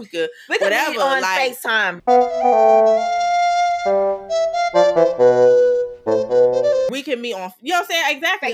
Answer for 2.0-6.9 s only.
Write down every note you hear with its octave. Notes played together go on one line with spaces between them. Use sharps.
B3 F5
F5
E5
B3 G5
A3
E5
F5
G3
E5
F5
F3 D5
E3 C5
B2 B4
A2 C5
B2 B4
C5
D5
C5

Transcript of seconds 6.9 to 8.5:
we can meet on you know what I'm saying? Exactly.